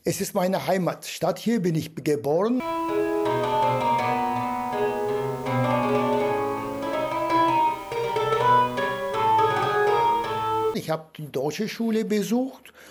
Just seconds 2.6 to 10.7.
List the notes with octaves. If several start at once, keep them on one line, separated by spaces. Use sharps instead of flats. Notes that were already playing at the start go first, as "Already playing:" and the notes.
Already playing: E4
G#3
B2 D#4
D4
B2 C4
A#3
A#2 B3
A#2
G#3
C3
B2 C4
D4
C#4
G#3
C#4
D4
D4
A2 C#4
F3
E4
G3 D#4
E4
C3 E4
D#4
G3
A#4
G3
A4
A#4
B2 B4
G3 C#5
A2 A4
G#4
F#3
G4
G#4
A2 A#4
A2 A4